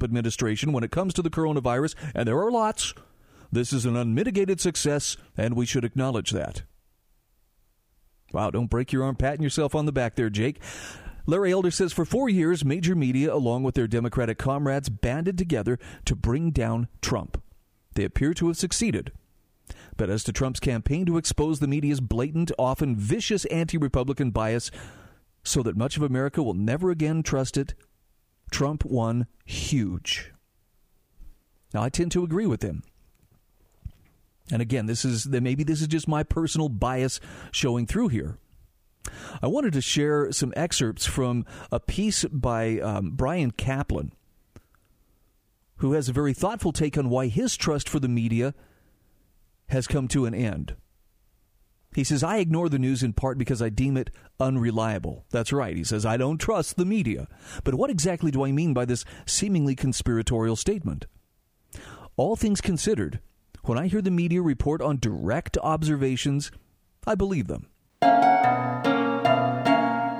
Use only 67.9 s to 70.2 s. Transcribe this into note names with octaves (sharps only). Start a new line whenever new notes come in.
A#3 C#4 F5
F#5
B2
A#3 C#4
B2 F5
A#3 C#4 F5